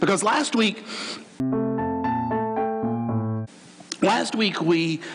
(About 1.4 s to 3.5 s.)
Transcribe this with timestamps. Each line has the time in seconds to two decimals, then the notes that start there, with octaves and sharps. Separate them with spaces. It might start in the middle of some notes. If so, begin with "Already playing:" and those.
Already playing: C3
1.52 A3
1.78 F2 A5
2.04 A#2 A5
2.31 A3 A5
2.56 A3 G5
2.82 A#2
3.09 A2